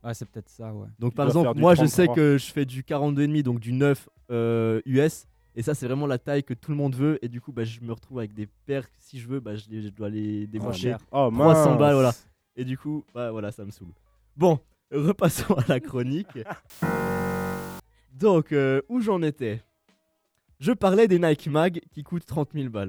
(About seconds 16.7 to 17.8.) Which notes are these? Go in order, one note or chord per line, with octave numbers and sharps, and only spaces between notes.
F#1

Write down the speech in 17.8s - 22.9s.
Donc, euh, où j'en étais? Je parlais des Nike Mag qui coûtent 30 000 balles.